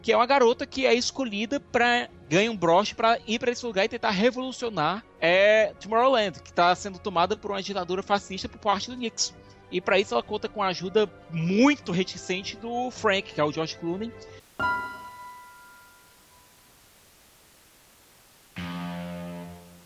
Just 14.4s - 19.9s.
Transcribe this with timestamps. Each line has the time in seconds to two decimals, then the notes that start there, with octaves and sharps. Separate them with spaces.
14.60 B5 F6
18.58 F2